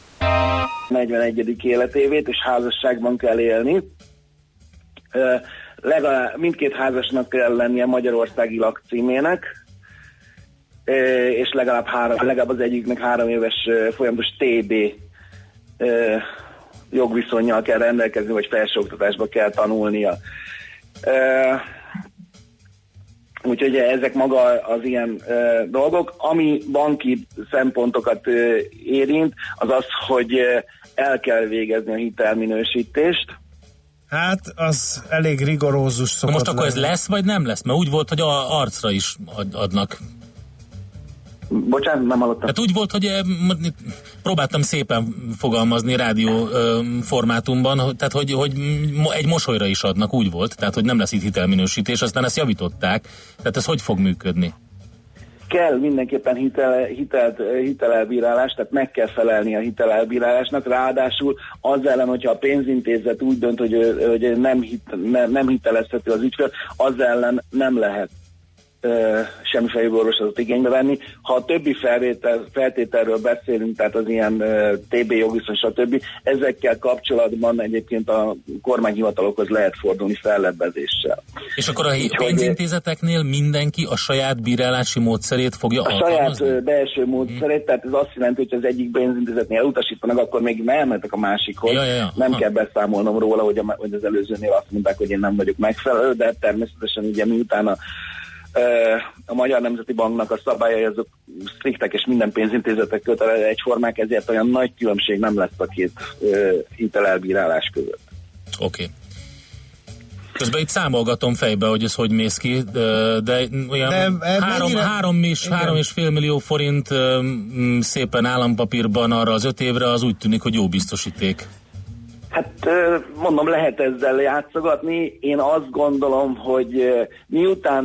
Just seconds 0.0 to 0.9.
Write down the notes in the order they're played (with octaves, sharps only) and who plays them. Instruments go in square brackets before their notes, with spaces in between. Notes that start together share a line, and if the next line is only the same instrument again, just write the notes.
[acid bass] F2 [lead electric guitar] C4 [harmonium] D#5 E5 [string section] A#5 D#6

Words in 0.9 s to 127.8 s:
41. életévét, és házasságban kell élni. Ö, legalább mindkét házasnak kell lennie magyarországi lakcímének, ö, és legalább, három, legalább az egyiknek három éves folyamatos TB ö, jogviszonyjal kell rendelkezni, vagy felsőoktatásba kell tanulnia. Ö, Úgyhogy ezek maga az ilyen ö, dolgok. Ami banki szempontokat ö, érint, az az, hogy ö, el kell végezni a hitelminősítést. Hát, az elég rigorózus Na szokott most akkor ez lenni. lesz, vagy nem lesz? Mert úgy volt, hogy a arcra is ad- adnak. Bocsánat, nem hallottam. Tehát úgy volt, hogy eh, próbáltam szépen fogalmazni rádió ö, formátumban, tehát hogy, hogy egy mosolyra is adnak, úgy volt, tehát hogy nem lesz itt hitelminősítés, aztán ezt javították. Tehát ez hogy fog működni? Kell mindenképpen hitel, hitelt, ö, hitelelbírálás, tehát meg kell felelni a hitelelbírálásnak, ráadásul az ellen, hogyha a pénzintézet úgy dönt, hogy, hogy nem, hit, nem, nem hitelezhető az ügyfél, az ellen nem lehet semmiféle jogorvoslatot igénybe venni. Ha a többi felvétel, feltételről beszélünk, tehát az ilyen TB jogviszony, stb., ezekkel kapcsolatban egyébként a kormányhivatalokhoz lehet fordulni fellebbezéssel. És akkor a Úgyhogy- pénzintézeteknél mindenki a saját bírálási módszerét fogja A saját alkalmazni? belső módszerét, tehát ez azt jelenti, hogy az egyik pénzintézetnél elutasítanak, akkor még elmentek a másikhoz. Ja, ja, ja. Nem Aha. kell beszámolnom róla, hogy, a, hogy az előzőnél azt mondták, hogy én nem vagyok megfelelő, de természetesen ugye miután a, a Magyar Nemzeti Banknak a szabályai azok striktek, és minden pénzintézetek kötele egyformák, ezért olyan nagy különbség nem lesz a két hitelelbírálás között. Oké. Okay. Közben itt számolgatom fejbe, hogy ez hogy mész ki, de, olyan De, három, mennyire- három, és, Igen. három és fél millió forint szépen állampapírban arra az öt évre, az úgy tűnik, hogy jó biztosíték. Hát mondom, lehet ezzel játszogatni. Én azt gondolom, hogy miután